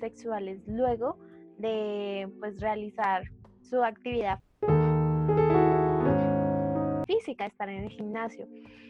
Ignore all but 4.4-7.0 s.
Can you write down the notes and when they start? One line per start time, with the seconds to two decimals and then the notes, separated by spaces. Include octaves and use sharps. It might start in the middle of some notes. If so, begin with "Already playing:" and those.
4.62 G#4
4.68 D#2 D#3 A4
5.29 G#4
5.37 A4
5.50 E4
5.54 F#4
5.72 E4
5.89 E4
6.00 B3
6.05 G#2 D#3 C#4
6.75 D#4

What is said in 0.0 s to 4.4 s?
sexuales luego de pues realizar su actividad